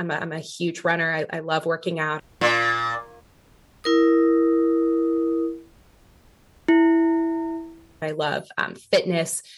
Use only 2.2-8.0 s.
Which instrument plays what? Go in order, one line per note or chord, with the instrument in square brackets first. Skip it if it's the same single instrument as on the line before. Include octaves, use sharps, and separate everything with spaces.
[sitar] A#2
[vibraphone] E4 A#4 D#6
[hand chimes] E4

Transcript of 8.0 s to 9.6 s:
I love um, fitness.